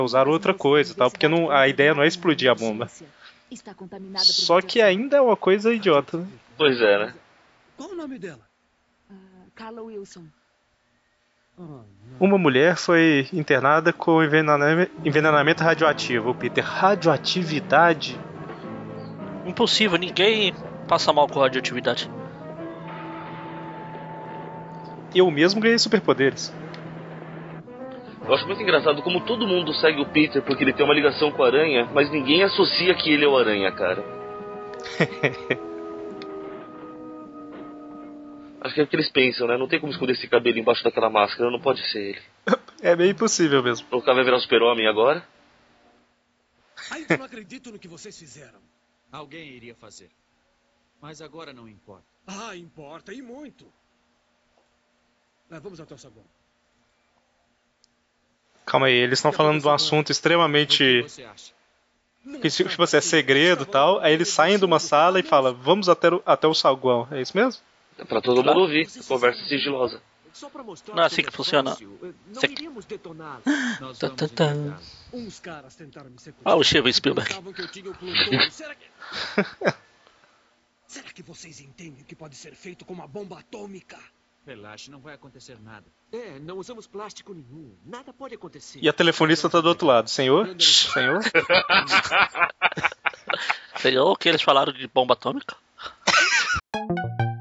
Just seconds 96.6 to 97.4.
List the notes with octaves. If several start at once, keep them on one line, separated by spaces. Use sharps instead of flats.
A3 G#5
F3
F#5
A#2
A#2 G5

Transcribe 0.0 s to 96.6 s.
Usaram outra coisa e tal, porque não, a ideia não é explodir a bomba. Só que ainda é uma coisa idiota, né? Pois é, né? Qual o nome dela? Ah, Carla Wilson. Uma mulher foi internada com envenenamento, envenenamento radioativo. Peter, radioatividade? Impossível, ninguém passa mal com radioatividade. Eu mesmo ganhei superpoderes. Eu acho muito engraçado como todo mundo segue o Peter porque ele tem uma ligação com a aranha, mas ninguém associa que ele é o aranha, cara. Acho que é o que eles pensam, né? Não tem como esconder esse cabelo embaixo daquela máscara, não pode ser ele. É bem possível mesmo. O cara vai virar super-homem agora? Ainda não acredito no que vocês fizeram. Alguém iria fazer. Mas agora não importa. Ah, importa, e muito. Vamos até o saguão. Calma aí, eles estão falando de um assunto extremamente você acha? Que se- tipo assim, é segredo e tal. Aí eles saem de uma sala e falam, vamos até o, até o saguão. É isso mesmo? É pra todo mundo ouvir. Conversa sigilosa. Só pra mostrar Não é o assim que funciona. eh, Não Você- iríamos detoná-lo. Nós vamos tentar. Uns caras tentaram me sequestrar. Ah, o Steven Spielberg. Pensavam que eu tinha o plutônio. Será que... Será que vocês entendem o que pode ser feito com uma bomba atômica? Relaxe, não vai acontecer nada. É, não usamos plástico nenhum. Nada pode acontecer. E a telefonista tá do outro lado. Senhor? Senhor? Senhor, o que eles falaram de bomba atômica?